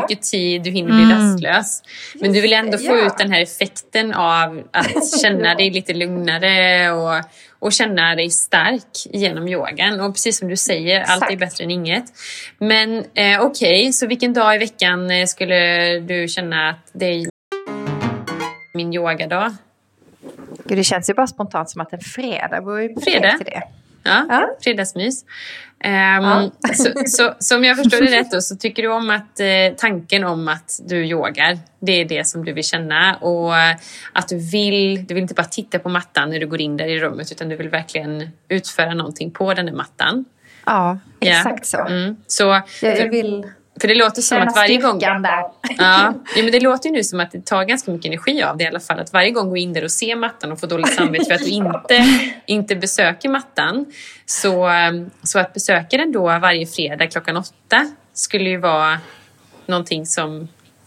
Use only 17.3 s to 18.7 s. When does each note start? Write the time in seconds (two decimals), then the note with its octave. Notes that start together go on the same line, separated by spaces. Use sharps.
17.52 G4
17.66 C#3 G#3
17.86 G1 D3
18.01 G#2 B2 A#3
18.27 G2 E3 C#6 F#6 C7
18.40 A#4 G#5 B5 C7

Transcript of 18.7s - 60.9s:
min yogadag? Gud, det känns ju bara spontant som att en fredag vore ju Fredag? till det. Ja, Ja. fredagsmys. Ehm, Ja. så, så, så om jag förstår det rätt då, så tycker du om att eh, tanken om att du yogar, det är det som du vill känna och att du vill, du vill inte bara titta på mattan när du går in där i rummet utan du vill verkligen utföra någonting på den där mattan. Ja, Ja. exakt så. Mm. Så, Jag, jag vill för det låter som att varje gång... där. Ja, ja, men det låter ju nu som att det tar ganska mycket energi av det i alla fall. Att varje gång gå in där och se mattan och få dåligt samvete för att du inte, inte besöker mattan. Så, så att besöka den då varje fredag klockan åtta skulle ju vara någonting som